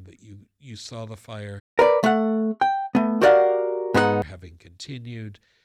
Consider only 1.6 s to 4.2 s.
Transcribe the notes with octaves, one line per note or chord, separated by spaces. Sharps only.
A#4 B4 D5
A3 F#5
G5
A3 B3
F#4 G4 A#4 D5 F5 F#5
G#2 B3 D#4 G4 F#5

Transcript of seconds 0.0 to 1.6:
that you, you saw the fire